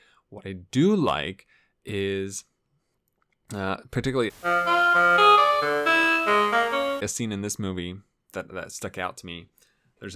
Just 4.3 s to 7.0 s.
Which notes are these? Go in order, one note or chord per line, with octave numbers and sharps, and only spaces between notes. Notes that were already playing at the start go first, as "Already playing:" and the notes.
F3
F4
F3
G#4
D5
D3
E4
G#3
A#3
C#4